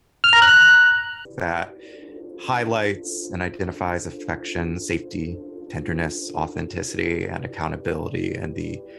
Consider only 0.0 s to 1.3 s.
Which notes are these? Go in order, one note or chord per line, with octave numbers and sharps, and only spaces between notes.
F6
A#5
F#6